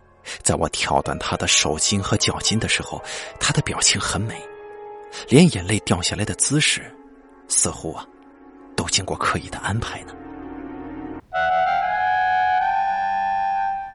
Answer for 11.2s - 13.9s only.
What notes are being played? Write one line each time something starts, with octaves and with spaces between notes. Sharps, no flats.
E5 F#5
E5 F#5
F5 G5
F#5 G#5
G5 A5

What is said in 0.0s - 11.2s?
在我挑断他的手筋和脚筋的时候，他的表情很美，连眼泪掉下来的姿势，似乎啊，都经过刻意的安排呢。